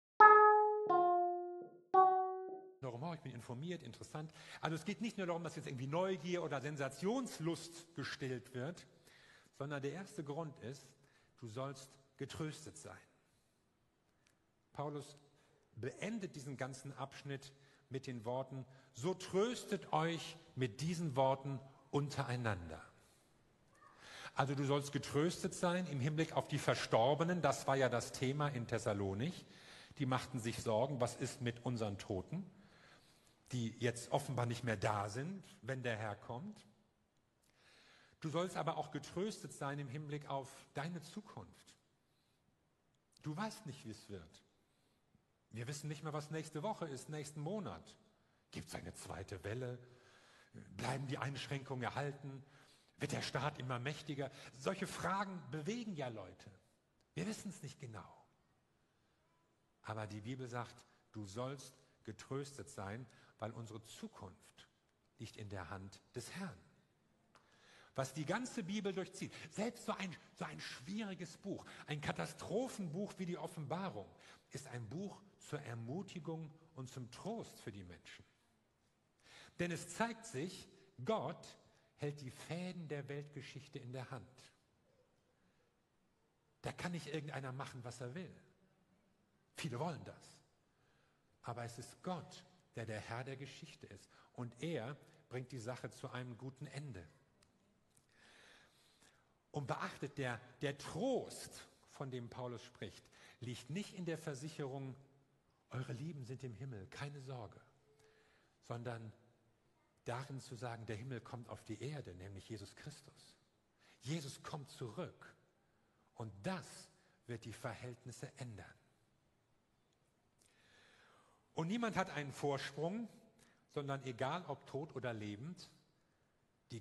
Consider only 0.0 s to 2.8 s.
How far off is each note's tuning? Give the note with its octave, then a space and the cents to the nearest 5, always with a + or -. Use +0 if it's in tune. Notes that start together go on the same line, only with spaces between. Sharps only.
G#4 +35
F4 +20
F#4 +25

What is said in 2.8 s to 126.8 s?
darum, oh, ich bin informiert, interessant. Also es geht nicht nur darum, dass jetzt irgendwie Neugier oder Sensationslust gestillt wird, sondern der erste Grund ist, du sollst getröstet sein. Paulus beendet diesen ganzen Abschnitt mit den Worten, so tröstet euch mit diesen Worten untereinander. Also du sollst getröstet sein im Hinblick auf die Verstorbenen. Das war ja das Thema in Thessalonich. Die machten sich Sorgen, was ist mit unseren Toten, die jetzt offenbar nicht mehr da sind, wenn der Herr kommt. Du sollst aber auch getröstet sein im Hinblick auf deine Zukunft. Du weißt nicht, wie es wird. Wir wissen nicht mehr, was nächste Woche ist, nächsten Monat. Gibt es eine zweite Welle? Bleiben die Einschränkungen erhalten? Wird der Staat immer mächtiger? Solche Fragen bewegen ja Leute. Wir wissen es nicht genau. Aber die Bibel sagt, du sollst getröstet sein, weil unsere Zukunft liegt in der Hand des Herrn. Was die ganze Bibel durchzieht, selbst so ein, so ein schwieriges Buch, ein Katastrophenbuch wie die Offenbarung, ist ein Buch zur Ermutigung und zum Trost für die Menschen. Denn es zeigt sich, Gott hält die Fäden der Weltgeschichte in der Hand. Da kann nicht irgendeiner machen, was er will. Viele wollen das. Aber es ist Gott, der der Herr der Geschichte ist. Und er bringt die Sache zu einem guten Ende. Und beachtet, der, der Trost, von dem Paulus spricht, liegt nicht in der Versicherung, eure Lieben sind im Himmel, keine Sorge, sondern darin zu sagen, der Himmel kommt auf die Erde, nämlich Jesus Christus. Jesus kommt zurück und das wird die Verhältnisse ändern. Und niemand hat einen Vorsprung, sondern egal ob tot oder lebend, die